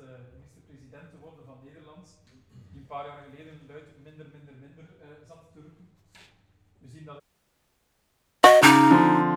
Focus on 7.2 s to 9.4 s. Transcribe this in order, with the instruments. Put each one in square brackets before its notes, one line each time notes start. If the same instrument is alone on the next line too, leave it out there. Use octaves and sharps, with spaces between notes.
[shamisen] F#4 [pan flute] D#5
[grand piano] C#3 D6 [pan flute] D#4
[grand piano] D3 F3 C4